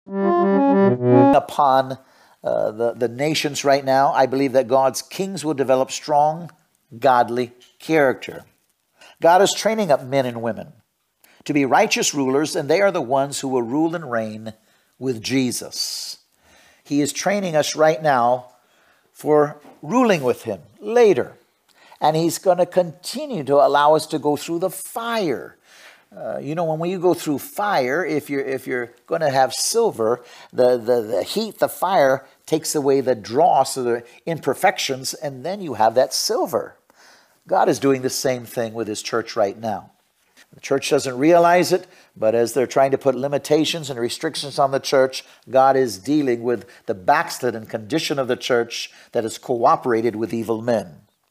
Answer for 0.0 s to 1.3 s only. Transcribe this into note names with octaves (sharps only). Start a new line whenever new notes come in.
G3
F4
G3
C#4
G3
B2
B2
C#4